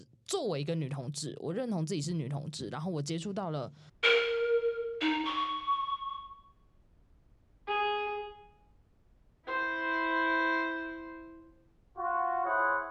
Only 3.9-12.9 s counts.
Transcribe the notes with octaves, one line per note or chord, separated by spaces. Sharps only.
A#4
D#4
C#6
G#4
E4 C5
F4 F#4
E4 G#4 C5 C#5 F#5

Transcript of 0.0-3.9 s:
作为一个女同志，我认同自己是女同志，然后我接触到了